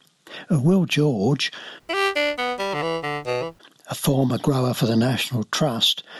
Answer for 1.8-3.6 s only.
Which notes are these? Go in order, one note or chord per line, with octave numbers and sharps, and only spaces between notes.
E4
G4
D4
B3
G3
D3
E3
D3
B2
E3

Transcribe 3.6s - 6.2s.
a former grower for the National Trust,